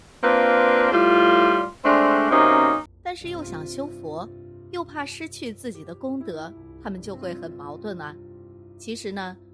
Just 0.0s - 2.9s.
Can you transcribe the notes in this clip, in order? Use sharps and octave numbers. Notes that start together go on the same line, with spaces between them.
A#3 C4 D4 F4 B4
A2 G3 F4
G#3 A3 C4 D4
F#2 C3 A#3 C#4 D#4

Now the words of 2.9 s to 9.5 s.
但是又想修佛，又怕失去自己的功德。他们就会很矛盾啊。其实呢，